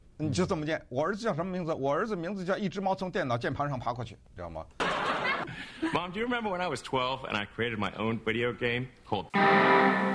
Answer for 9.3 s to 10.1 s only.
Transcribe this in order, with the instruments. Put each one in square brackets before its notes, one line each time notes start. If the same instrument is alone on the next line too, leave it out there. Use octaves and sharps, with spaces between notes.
[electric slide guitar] G3
D#4
A3
C#4
C4